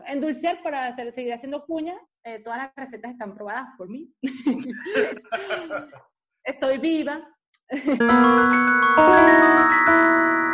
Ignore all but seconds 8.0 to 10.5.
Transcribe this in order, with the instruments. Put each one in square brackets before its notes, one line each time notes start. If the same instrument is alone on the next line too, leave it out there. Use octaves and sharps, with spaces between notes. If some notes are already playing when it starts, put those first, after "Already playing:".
Already playing: [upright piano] A#3 [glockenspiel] G#6
[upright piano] B3 [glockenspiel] E6
[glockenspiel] C#6
F#6
C#7
F#6
C#6
[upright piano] D#4 [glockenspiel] A#5
[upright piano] F#4
[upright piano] E4 [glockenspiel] G#6
[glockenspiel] A#6
D#6
E6
B6
[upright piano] E4 [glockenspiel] F#6